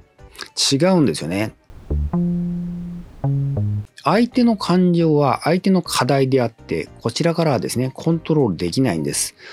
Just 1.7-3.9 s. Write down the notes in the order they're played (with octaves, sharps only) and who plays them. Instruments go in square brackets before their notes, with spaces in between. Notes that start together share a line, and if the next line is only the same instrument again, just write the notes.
[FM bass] D2
F3
C#3
G#2